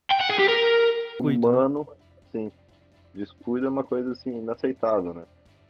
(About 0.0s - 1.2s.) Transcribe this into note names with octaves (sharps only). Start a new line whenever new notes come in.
G5
F#5
G#4
G4
A#4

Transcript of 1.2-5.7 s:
humano né? sim descuido é uma coisa assim inaceitável né